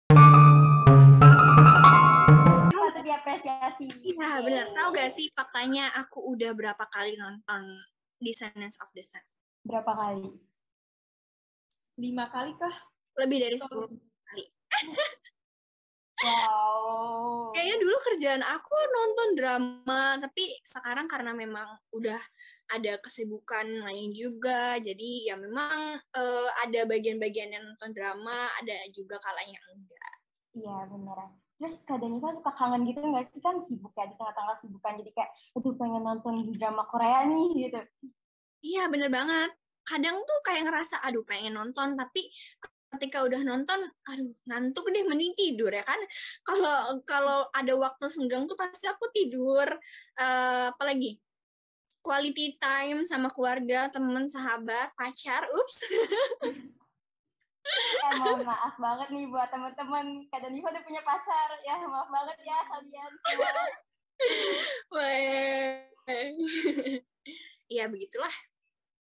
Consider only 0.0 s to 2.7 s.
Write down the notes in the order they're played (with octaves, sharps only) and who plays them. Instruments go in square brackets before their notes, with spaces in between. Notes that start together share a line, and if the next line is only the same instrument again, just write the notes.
[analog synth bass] D#3
[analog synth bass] D3 [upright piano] D6
[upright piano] D#6
[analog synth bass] C#3
[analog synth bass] D3 [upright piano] E6
[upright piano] F6
D#6
D6
[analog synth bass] D#3 [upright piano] D#6
[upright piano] E6
F6
C#6
C6
[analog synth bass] D#3
E3
F3
E3